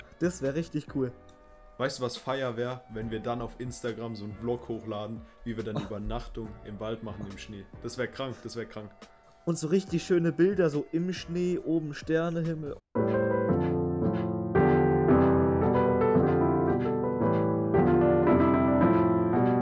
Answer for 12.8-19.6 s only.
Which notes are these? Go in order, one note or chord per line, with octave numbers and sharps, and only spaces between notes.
A2 G3 B4
C5
B4
F2 D3 F3 A4
A2 F3
E2 D3 F3 G4
F2 C3 E3 G3
B2 G3 A4
B4
B4
A4
F2 D3 F3
G4
F4
E4
F4
B2 G3 G4
A4
B4
A2 E3 G3 B4
E2 D3 F3 G4
F4
D4
D4
F2 C3 G3 E4
E4
E4
D4
A2 F3 E4
B2 G3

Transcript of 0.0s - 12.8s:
Das wäre richtig cool. Weißt du, was Feier wäre, wenn wir dann auf Instagram so einen Vlog hochladen, wie wir dann oh. Übernachtung im Wald machen im Schnee? Das wäre krank, das wäre krank. Und so richtig schöne Bilder, so im Schnee, oben Sternehimmel.